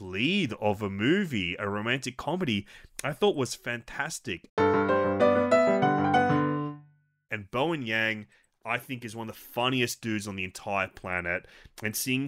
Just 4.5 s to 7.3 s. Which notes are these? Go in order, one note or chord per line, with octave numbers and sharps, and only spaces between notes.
G2 A4
G2
G3 C5
G2
B3 D5
B3
B3 E5
G3
D3 F#5
G2
G5
B3 F#5
D3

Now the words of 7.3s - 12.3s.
And bowen yang I think is one of the funniest dudes on the entire planet, and seeing